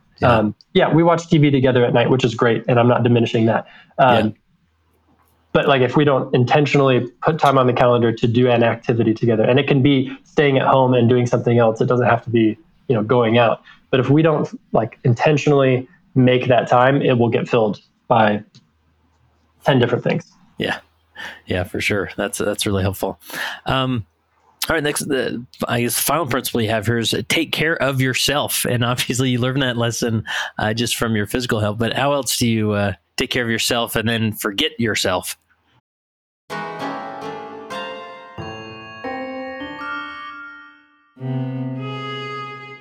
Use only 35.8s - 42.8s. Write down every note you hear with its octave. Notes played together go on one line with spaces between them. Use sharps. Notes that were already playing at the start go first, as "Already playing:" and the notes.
E3 G#3 B3 D#4 F#4 A#4
A#3 C#4 E4 G4 A4
A3 A#3 D4
C5 F5 A5 A#5
A2 C#6 G#6 F7
C4 G5 A#6 C#7
D4 G7
D6 F6 F#6
C3 B3
G#4